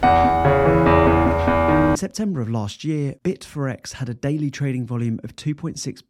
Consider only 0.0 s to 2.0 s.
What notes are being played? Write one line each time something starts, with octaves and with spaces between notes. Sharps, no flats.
E2 F#5
E2
C#3
E3
E2
E2
E2
E2
D#3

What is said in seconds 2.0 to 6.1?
September of last year, BitForex had a daily trading volume of $2.6